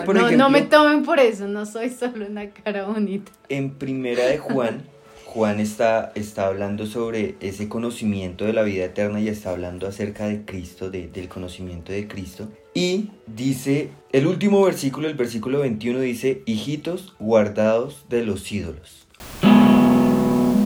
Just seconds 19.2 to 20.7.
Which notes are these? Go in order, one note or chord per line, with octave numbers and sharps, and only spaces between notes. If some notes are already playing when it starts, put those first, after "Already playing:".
F#3 G#3 B3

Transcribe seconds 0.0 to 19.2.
por no, ejemplo- no me tomen por eso, no soy solo una cara bonita. En primera de Juan, Juan está, está hablando sobre ese conocimiento de la vida eterna y está hablando acerca de Cristo, de- del conocimiento de Cristo. Y dice, el último versículo, el versículo 21 dice, hijitos guardados de los ídolos.